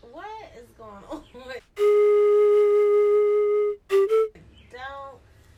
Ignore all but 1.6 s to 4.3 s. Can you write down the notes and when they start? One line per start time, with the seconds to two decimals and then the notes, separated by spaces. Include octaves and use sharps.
1.78 G#4
3.91 G4
4.09 A4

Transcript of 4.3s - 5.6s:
don't